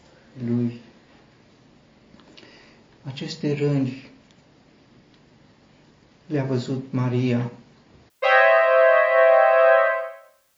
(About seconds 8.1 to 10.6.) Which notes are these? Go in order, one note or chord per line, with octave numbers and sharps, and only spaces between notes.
C5 C#5 D#5 E5 G5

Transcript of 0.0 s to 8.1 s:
lui. Aceste răni le-a văzut Maria